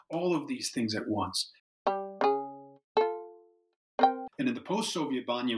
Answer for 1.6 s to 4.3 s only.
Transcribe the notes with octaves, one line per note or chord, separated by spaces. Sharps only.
G3 G4
C#3 G#4
F4 A4
C4 A#4 G5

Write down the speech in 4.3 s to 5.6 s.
And in the post Soviet Banya,